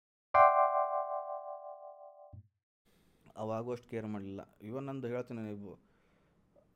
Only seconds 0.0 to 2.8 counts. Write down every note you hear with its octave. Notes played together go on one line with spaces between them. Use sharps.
D5 E5 F#5 G5 C6 D6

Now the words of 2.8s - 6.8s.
ಅವಾಗೂ ಅಷ್ಟು ಕೇರ್ ಮಾಡಲಿಲ್ಲ. ಇವನ್ ನಂದು ಹೇಳ್ತೀನಿ ನೀವು